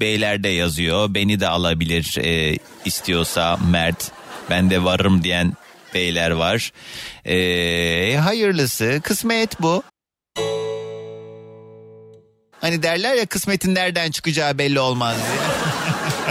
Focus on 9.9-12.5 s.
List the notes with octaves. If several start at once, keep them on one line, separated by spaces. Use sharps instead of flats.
A2 E3 A3 C#5 B5